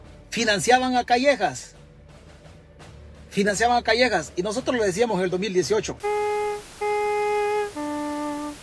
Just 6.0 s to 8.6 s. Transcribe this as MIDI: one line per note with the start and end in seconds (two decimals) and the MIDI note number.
6.04 6.56 68
6.81 7.65 68
7.76 8.50 62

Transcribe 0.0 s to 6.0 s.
financiaban a Callejas. Financiaban a Callejas. Y nosotros lo decíamos en el 2018.